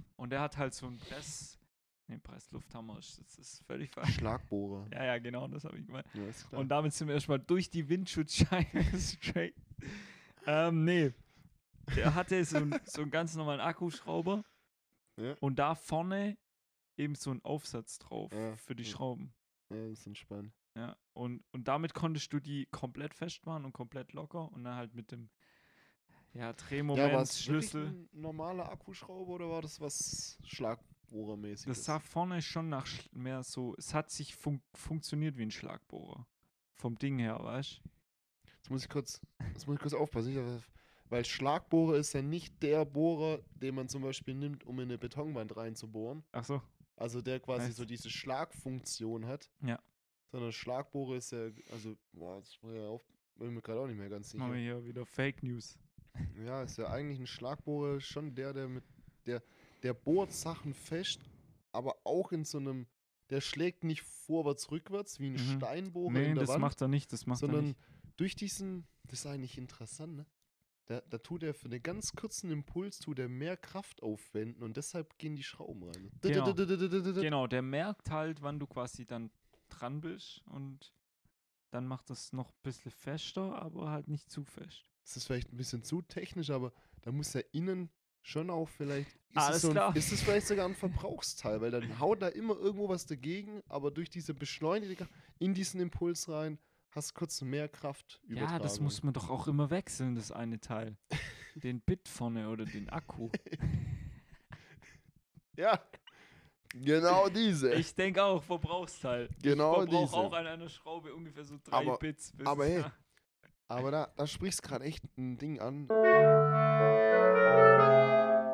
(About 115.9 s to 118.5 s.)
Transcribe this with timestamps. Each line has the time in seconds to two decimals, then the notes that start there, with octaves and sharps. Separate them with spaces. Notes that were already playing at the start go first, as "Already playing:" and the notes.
Already playing: A3
116.03 F#4
116.14 D3
116.47 A3
116.80 A2
117.12 F#3 B4
117.33 A#4
117.45 C3
117.56 A4
117.78 A3 G#4
118.11 C3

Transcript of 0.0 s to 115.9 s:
und der hat halt so ein Press. Ne, Presslufthammer, das ist völlig falsch. Schlagbohrer. Ja, ja, genau, das habe ich gemeint. Ja. Und damit sind wir erstmal durch die Windschutzscheibe straight. Ähm, nee. Der hatte so, so einen ganz normalen Akkuschrauber Ja. und da vorne eben so ein Aufsatz drauf Ja, für die ja. Schrauben. ja, ist entspannt. Ja, und, und damit konntest du die komplett festmachen und komplett locker und dann halt mit dem ja, Drehmoment, ja, Schlüssel. ein normaler Akkuschrauber oder war das was Schlagbohrermäßiges? Das sah vorne schon nach mehr so, es hat sich fun funktioniert wie ein Schlagbohrer. Vom Ding her, weißt du? Jetzt muss ich kurz, jetzt muss ich kurz aufpassen. Weil Schlagbohrer ist ja nicht der Bohrer, den man zum Beispiel nimmt, um in eine Betonwand reinzubohren. Ach so. Also der quasi Heißt- so diese Schlagfunktion hat. Ja. Sondern Schlagbohrer ist ja, also, boah, das war ja auch, bin mir gerade auch nicht mehr ganz Machen wir sicher. hier wieder Fake News. Ja, ist ja eigentlich ein Schlagbohrer schon der, der mit, der, der bohrt Sachen fest, aber auch in so einem, der schlägt nicht vorwärts, rückwärts wie ein Mhm. Steinbohrer Nee, in der das Wand, macht er nicht, das macht er sondern nicht. durch diesen, das ist eigentlich interessant, ne? Da, da tut er für einen ganz kurzen Impuls tut er mehr Kraft aufwenden und deshalb gehen die Schrauben rein. Genau. Genau. Der merkt halt, wann du quasi dann dran bist und dann macht das noch ein bisschen fester, aber halt nicht zu fest. Das ist vielleicht ein bisschen zu technisch, aber da muss er innen schon auch vielleicht. Ist Alles es so ein, klar. Ist es vielleicht sogar ein Verbrauchsteil, weil dann haut da immer irgendwo was dagegen, aber durch diese Beschleunigung in diesen Impuls rein hast du kurz mehr Kraft Ja, das muss man doch auch immer wechseln, das eine Teil. den Bit vorne oder den Akku. Ja, genau diese. Ich denke auch, Verbrauchsteil. Genau ich verbrauche diese. auch an einer Schraube ungefähr so drei Aber- Bits. Bis aber hey, da- aber da, da sprichst gerade echt ein Ding an.